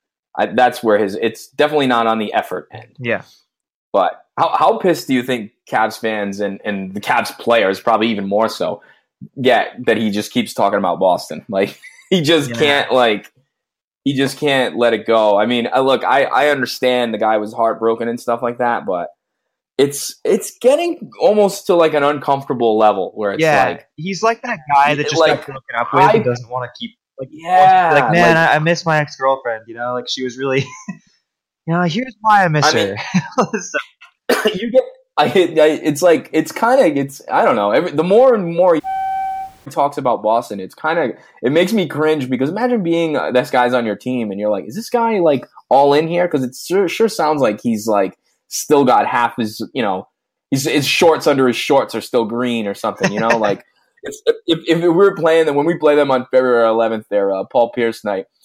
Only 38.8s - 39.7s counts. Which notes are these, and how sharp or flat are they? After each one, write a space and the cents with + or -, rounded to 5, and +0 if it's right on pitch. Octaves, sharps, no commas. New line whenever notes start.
G5 -35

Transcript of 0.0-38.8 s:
I, that's where his it's definitely not on the effort end. yeah, But how how pissed do you think Cavs fans and and the Cavs players probably even more so get that he just keeps talking about Boston? Like he just Yeah. can't like he just can't let it go. I mean, uh, look, I I understand the guy was heartbroken and stuff like that, but it's it's getting almost to like an uncomfortable level where it's yeah, like he's like that guy that just like, got broken up with I- and doesn't want to keep like yeah, like man, like- I, I miss my ex girlfriend. You know, like she was really. you know, here's why I miss I mean- her. So- you get I, I it's like it's kind of it's I don't know every, the more and more he